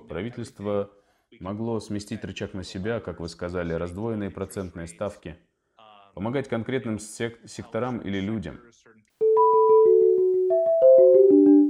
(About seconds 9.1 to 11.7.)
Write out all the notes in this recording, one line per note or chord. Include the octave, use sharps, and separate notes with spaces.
A4
B5
A4
A4
F#4
F#4
F#4
F#4
E5
E5
C5
F#4
G4
D4
D4